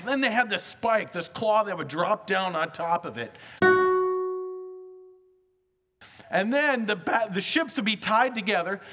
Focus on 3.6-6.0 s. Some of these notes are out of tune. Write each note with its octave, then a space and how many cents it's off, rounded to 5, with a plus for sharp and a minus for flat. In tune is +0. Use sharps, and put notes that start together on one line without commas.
F#4 +5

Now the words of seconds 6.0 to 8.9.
And then the, the ships would be tied together.